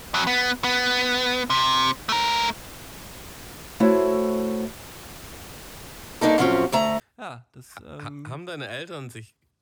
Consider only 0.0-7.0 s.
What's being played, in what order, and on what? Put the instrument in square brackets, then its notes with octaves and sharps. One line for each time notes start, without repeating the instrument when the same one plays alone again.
[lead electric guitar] F2 F#3
B3
B3
C3
A3 A#4
[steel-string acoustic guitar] A3 E4 F#4 C5 C#5
G2 A#3 D4 D#4 A4
A2 F3 F#3 C4 C#4 F4
D2 A3 A#5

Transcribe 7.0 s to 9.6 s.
Ja, das. Ha Ähm, haben deine Eltern sich